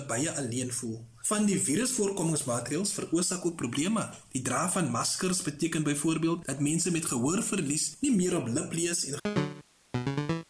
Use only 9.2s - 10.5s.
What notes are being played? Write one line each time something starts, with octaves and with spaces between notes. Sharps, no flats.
G#3
D3 F#3
B2
C#3
D3
E3